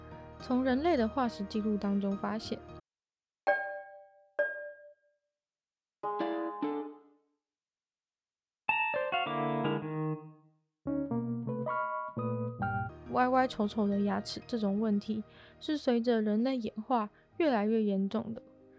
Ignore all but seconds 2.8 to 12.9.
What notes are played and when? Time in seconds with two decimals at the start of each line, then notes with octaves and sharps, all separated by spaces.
3.47 D5 G5
4.39 D5
6.03 G#3
6.20 E4 D5 F5
6.62 D4 A4
8.69 A5 A#5
8.94 C5 D5
9.12 F#4 F5
9.26 D3 A#3 E4 D6
9.64 D3 G#3 E4 A#4
9.82 D#3
10.86 D2 C#4 D#4
11.10 B2 A#3
11.46 C3 A3 B4
11.66 D#5 B5 C#6 F6
12.17 A#2 A3 B4 D#6
12.59 C2 G2 A#2 G3 G5 F6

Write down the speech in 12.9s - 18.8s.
歪歪丑丑的牙齿这种问题是随着人类演化越来越严重的。